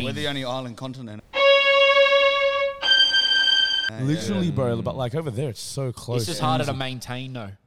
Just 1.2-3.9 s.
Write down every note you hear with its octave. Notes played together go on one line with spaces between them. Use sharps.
C#5
G6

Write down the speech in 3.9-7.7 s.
Eh? literally, bro. But like over there, it's so close. it's just harder to maintain, though.